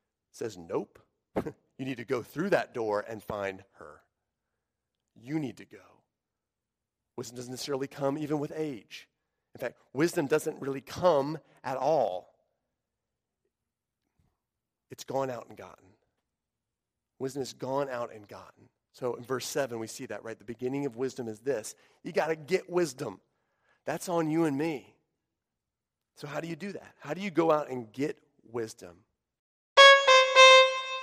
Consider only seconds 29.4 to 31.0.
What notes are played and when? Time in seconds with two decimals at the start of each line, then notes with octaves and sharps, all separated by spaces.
29.77 C#5
30.07 C5
30.36 C5